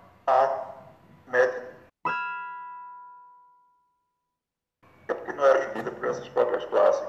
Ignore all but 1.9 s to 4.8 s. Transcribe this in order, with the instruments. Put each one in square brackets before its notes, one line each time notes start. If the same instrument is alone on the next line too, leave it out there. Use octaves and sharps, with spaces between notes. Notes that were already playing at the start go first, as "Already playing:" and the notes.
[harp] B5 E6 F6 G#6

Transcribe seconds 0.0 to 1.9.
arte métrica,